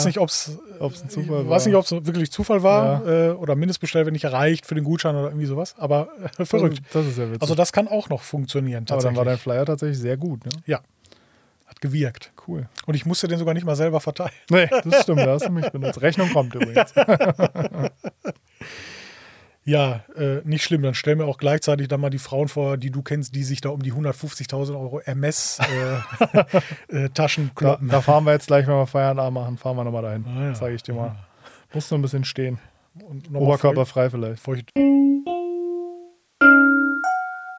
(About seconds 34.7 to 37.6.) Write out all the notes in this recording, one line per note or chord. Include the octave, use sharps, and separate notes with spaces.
C#4
F4
C#4 D#4 F6
F#5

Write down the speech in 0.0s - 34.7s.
Ja. nicht, ob es Zufall ich weiß war. nicht, ob es wirklich Zufall war äh, oder Mindestbestellwert nicht erreicht für den Gutschein oder irgendwie sowas. Aber äh, verrückt. Das ist ja witzig. Also das kann auch noch funktionieren Aber dann war dein Flyer tatsächlich sehr gut. Ne? ja, hat gewirkt. Cool. Und ich musste den sogar nicht mal selber verteilen. Nee, das stimmt, da hast du mich benutzt. Rechnung kommt übrigens. Ja, äh, nicht schlimm. Dann stell mir auch gleichzeitig dann mal die Frauen vor, die du kennst, die sich da um die 150.000 Euro MS-Taschen äh, Da, kloppen. da fahren wir jetzt gleich, wenn wir Feierabend machen, fahren wir nochmal dahin. Ah, ja. Sage ich dir mal. Muss nur ein bisschen stehen. Und nochmal Oberkörper frei vielleicht. Feucht,